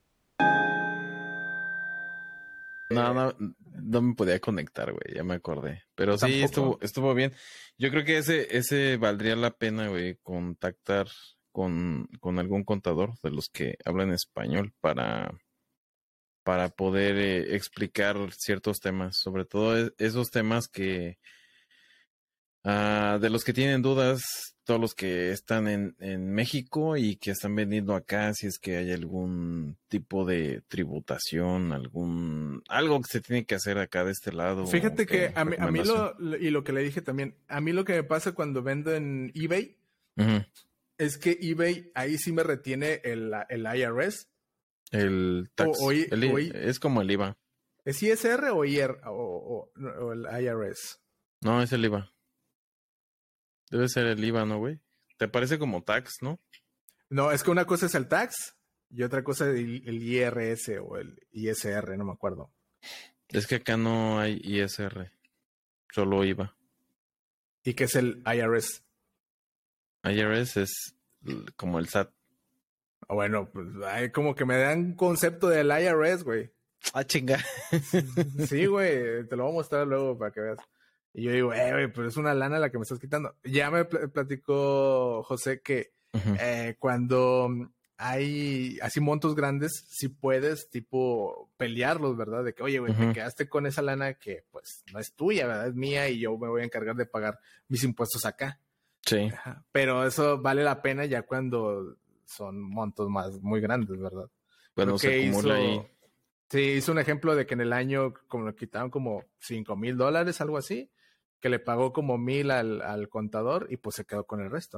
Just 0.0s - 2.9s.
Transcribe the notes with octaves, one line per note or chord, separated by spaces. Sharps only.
D3 F3 G#3 D#5 G#5 G6